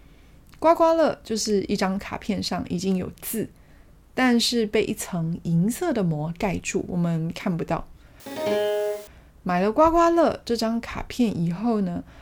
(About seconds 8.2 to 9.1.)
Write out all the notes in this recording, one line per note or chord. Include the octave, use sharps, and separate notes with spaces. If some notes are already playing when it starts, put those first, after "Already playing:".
C#4
D#4
G#3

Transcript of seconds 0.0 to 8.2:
刮刮乐就是一张卡片上已经有字，但是被一层银色的膜盖住，我们看不到。